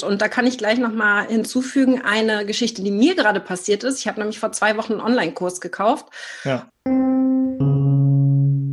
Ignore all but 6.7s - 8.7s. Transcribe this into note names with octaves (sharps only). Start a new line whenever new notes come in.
C4
C#3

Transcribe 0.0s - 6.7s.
Und da kann ich gleich nochmal hinzufügen, eine Geschichte, die mir gerade passiert ist. Ich habe nämlich vor zwei Wochen einen Online-Kurs gekauft ja.